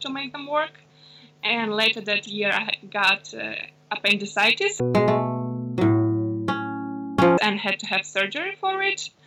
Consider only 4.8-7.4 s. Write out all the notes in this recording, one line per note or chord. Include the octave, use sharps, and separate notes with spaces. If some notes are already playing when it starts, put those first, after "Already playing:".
Already playing: B2 B3
G#3
A3
A2 F#3
C#4
F3 C#4